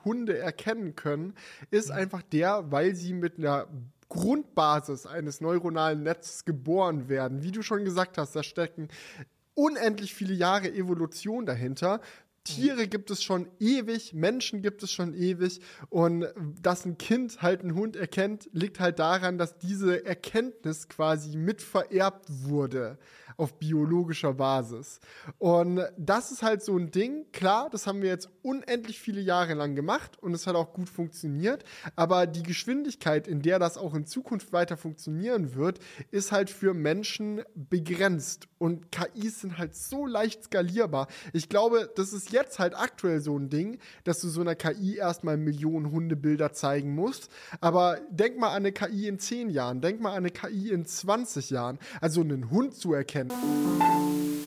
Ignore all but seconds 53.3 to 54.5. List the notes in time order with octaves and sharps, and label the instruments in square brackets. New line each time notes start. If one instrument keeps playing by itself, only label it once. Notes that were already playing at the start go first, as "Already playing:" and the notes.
Already playing: [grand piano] B3
D3
F3
A5
D3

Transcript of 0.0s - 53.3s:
Hunde erkennen können, ist einfach der, weil sie mit einer Grundbasis eines neuronalen Netzes geboren werden. Wie du schon gesagt hast, da stecken unendlich viele Jahre Evolution dahinter, Tiere gibt es schon ewig, Menschen gibt es schon ewig. Und dass ein Kind halt einen Hund erkennt, liegt halt daran, dass diese Erkenntnis quasi mit vererbt wurde auf biologischer Basis. Und das ist halt so ein Ding, klar, das haben wir jetzt unendlich viele Jahre lang gemacht und es hat auch gut funktioniert, aber die Geschwindigkeit, in der das auch in Zukunft weiter funktionieren wird, ist halt für Menschen begrenzt. Und KIs sind halt so leicht skalierbar. Ich glaube, das ist jetzt halt aktuell so ein Ding, dass du so einer KI erstmal Millionen Hundebilder zeigen musst. Aber denk mal an eine KI in 10 Jahren, denk mal an eine KI in 20 Jahren. Also einen Hund zu erkennen,